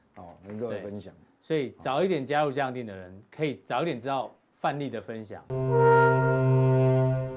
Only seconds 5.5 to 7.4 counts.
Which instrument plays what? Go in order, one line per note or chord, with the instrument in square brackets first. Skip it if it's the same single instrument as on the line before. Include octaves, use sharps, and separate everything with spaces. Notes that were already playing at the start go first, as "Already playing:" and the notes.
Already playing: [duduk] C3
[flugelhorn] A#4
[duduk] C3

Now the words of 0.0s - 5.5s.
哦，能够分享。所以早一点加入加强店的人，可以早一点知道范例的分享。